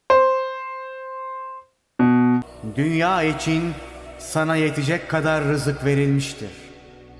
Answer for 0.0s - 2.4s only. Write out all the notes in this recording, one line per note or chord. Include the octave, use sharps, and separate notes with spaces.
C5
B2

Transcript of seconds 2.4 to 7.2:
dünya için sana yetecek kadar rızık verilmiştir.